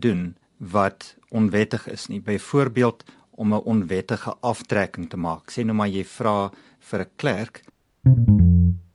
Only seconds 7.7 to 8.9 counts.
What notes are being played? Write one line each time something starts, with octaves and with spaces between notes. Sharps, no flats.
C3
A#2
G#2
F2